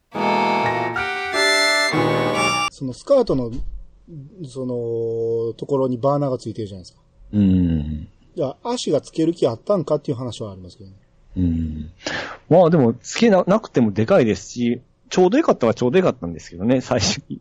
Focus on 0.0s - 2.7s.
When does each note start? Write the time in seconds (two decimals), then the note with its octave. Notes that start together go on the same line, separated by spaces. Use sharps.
0.15 B2 E3 G#3 A#3 A4
0.63 A#2 F4 A#6
0.96 G4 F#5 F6 F#6 D7
1.34 D4 G4 E5 A6 C7
1.93 D#2 A#2 D#3 G#3 B3 D4 C#6
2.37 B1 D6 F7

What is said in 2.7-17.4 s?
そのスカートの、その、ところにバーナーがついてるじゃないですか。うん。じゃあ、足がつける気あったんかっていう話はありますけどね。うん。まあでも、つけななくてもでかいですし、ちょうどよかったはちょうどよかったんですけどね、最初、